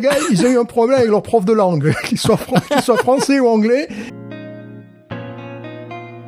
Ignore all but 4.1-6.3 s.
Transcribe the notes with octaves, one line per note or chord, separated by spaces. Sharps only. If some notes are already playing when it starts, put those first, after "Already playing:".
Already playing: A#2 F3 G#3 C#4
D#4
A#2 F3 B3 C#4
C#4
D#4
F4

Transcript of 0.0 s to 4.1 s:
gars, ils ont eu un problème avec leur prof de langue, qu'ils soient, fran- soient français ou anglais.